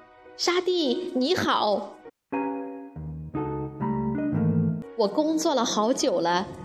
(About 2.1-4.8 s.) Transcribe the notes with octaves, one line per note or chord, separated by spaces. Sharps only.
C#4 G4 B4 F5 G#5 A#5
D#2
C#2 D#4 F#4 A4
C#2 G3 A3 A#5 B5
D4 D#5
G#2 D#3 E3 G3 A3 A#3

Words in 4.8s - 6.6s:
我工作了好久了，